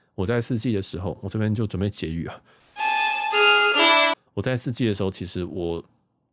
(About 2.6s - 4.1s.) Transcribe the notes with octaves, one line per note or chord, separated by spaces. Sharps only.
G#5 A5
G#4 F6
D4 E4